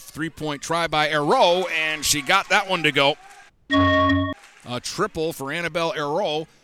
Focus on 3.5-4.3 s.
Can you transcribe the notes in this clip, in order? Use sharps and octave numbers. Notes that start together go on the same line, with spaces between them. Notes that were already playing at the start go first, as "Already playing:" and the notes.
F#2 D#5 C#6